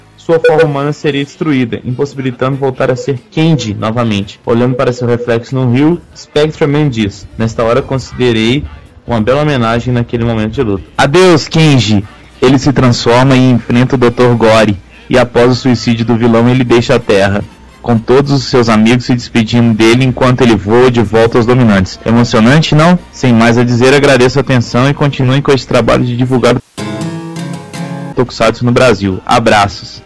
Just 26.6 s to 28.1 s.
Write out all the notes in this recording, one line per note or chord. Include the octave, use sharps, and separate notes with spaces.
G#2 C3 G3 G#3 E4 A4
E3 A#4
C#3 F3
G#2
A2 C#3 E3 F3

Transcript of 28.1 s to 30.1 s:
Tokusatsu no Brasil. Abraços.